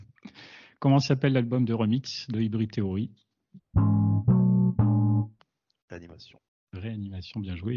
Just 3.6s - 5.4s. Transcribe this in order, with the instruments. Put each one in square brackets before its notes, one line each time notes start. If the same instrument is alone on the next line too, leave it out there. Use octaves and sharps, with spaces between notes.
[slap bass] G#2 E3 G#3 C#4
B2 F#3 A3
A2 G#3 D4